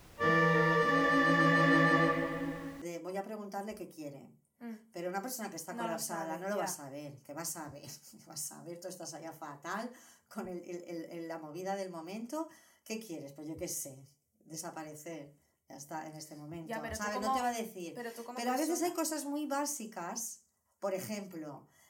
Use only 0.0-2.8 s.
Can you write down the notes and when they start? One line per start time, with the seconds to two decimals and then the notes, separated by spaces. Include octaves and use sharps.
0.20 E3 A#4 D5
0.86 E3 C#4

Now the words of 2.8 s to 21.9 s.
de voy a preguntarle qué quiere. Mm. Pero una persona que está No colapsada no lo va a saber. ¿Qué vas a ver? ¿Qué vas a ver? Tú estás allá fatal con el- el- el- el- la movida del momento. ¿Qué quieres? Pues yo qué sé. Desaparecer. Ya está, en este momento. Ya, pero ¿sabes? No te va a decir. pero a veces hay cosas muy básicas. Por ejemplo,